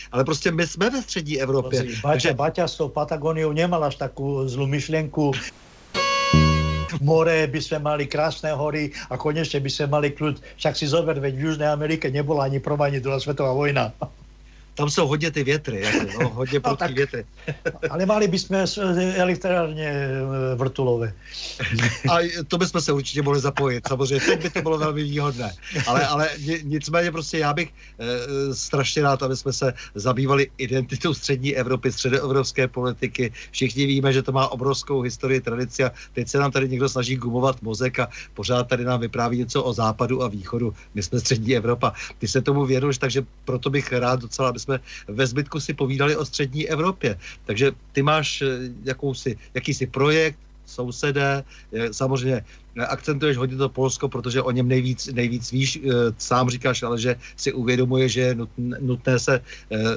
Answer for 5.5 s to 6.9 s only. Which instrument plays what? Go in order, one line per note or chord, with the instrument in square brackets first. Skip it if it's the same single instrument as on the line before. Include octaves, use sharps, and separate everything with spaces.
[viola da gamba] B4 C#5
[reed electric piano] D#2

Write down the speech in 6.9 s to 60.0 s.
More by sme mali krásne hory a konečne by sme mali kľud. Však si zober, veď v Južnej Amerike nebola ani prvá, ani druhá svetová vojna tam jsou hodně ty větry, jako, no, hodně no, tak, větry. ale mali bychom elektrárně e, vrtulové. A to bychom se určitě mohli zapojit, samozřejmě, teď by to bylo velmi výhodné. Ale, ale nicméně prostě já bych e, strašně rád, aby jsme se zabývali identitou střední Evropy, středoevropské politiky. Všichni víme, že to má obrovskou historii, tradici a teď se nám tady někdo snaží gumovat mozek a pořád tady nám vypráví něco o západu a východu. My jsme střední Evropa. Ty se tomu věnuješ, takže proto bych rád docela, aby jsme ve zbytku si povídali o střední Evropě. Takže ty máš eh, jakousi, jakýsi projekt, sousedé, samozřejmě akcentuješ hodně to Polsko, protože o něm nejvíc, nejvíc víš, eh, sám říkáš, ale že si uvědomuje, že je nutné se eh,